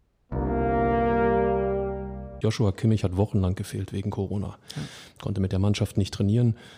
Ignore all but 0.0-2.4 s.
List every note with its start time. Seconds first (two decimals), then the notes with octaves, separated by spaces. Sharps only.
0.32 G1 C2 A#3
1.07 G3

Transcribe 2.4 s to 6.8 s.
Joshua Kimmich hat wochenlang gefehlt wegen Corona. Ja. Konnte mit der Mannschaft nicht trainieren.